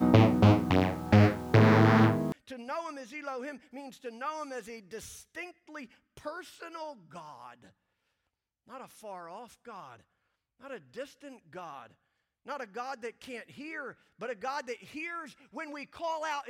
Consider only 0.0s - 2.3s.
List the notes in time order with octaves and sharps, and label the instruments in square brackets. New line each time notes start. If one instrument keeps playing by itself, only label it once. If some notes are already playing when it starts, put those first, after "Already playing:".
Already playing: [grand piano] E2 B2 F#3 B3 D#4
[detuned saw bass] A2
G#2
F#2
G#2
[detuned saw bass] A2 [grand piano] D#3 G#3 B3 E4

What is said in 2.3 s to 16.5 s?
To know him as Elohim means to know him as a distinctly personal God, not a far off God, not a distant God. Not a God that can't hear, but a God that hears when we call out